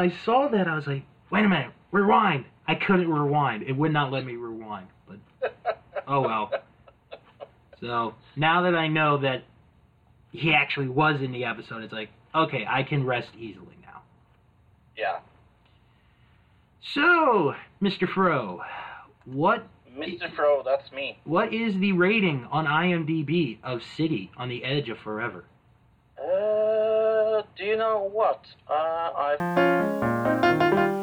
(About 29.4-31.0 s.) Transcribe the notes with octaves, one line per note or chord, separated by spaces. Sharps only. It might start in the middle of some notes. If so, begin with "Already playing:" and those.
Already playing: F3
C#4 F4
G#3
A#2
C4 D#4
F4
D#3
F4
G3
F4